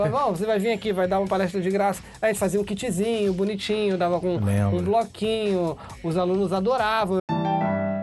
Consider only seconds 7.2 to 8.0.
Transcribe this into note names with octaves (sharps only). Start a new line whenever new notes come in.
E3 G3 A5
G5
G2 E5